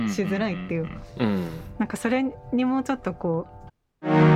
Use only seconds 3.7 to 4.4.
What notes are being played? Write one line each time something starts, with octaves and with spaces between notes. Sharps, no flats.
D#3 F#3 A#3